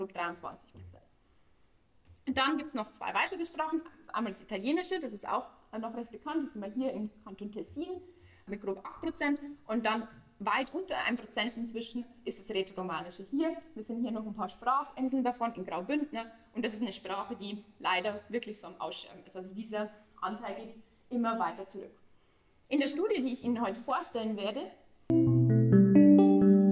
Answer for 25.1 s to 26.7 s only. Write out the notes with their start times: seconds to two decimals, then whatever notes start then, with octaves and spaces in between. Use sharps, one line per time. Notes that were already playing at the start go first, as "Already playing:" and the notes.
Already playing: B2 C4 E4
25.27 B2
25.50 A3
25.72 G3
25.95 D4
26.18 G4
26.41 G3